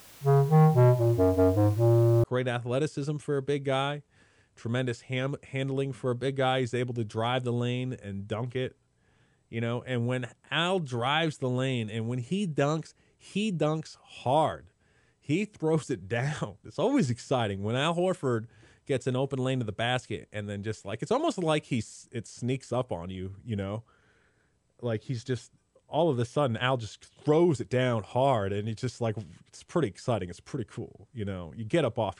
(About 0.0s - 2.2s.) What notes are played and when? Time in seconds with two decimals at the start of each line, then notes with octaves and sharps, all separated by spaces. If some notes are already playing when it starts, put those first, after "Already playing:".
0.24 C#3
0.49 D#3
0.74 B2
0.98 A#2
1.17 F#2
1.36 F#2
1.55 G#2
1.74 A#2